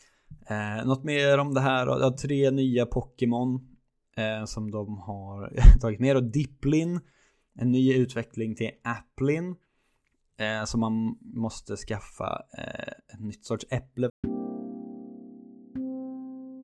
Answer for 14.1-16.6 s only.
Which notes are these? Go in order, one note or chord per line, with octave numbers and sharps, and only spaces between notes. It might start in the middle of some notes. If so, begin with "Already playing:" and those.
G3 A#3 C4 D4 E4 G4
C4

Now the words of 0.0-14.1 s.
Eh, något mer om det här Ja, Tre nya Pokémon som de har tagit med. Och Diplin, en ny utveckling till Applin. Så man måste skaffa ett nytt sorts äpple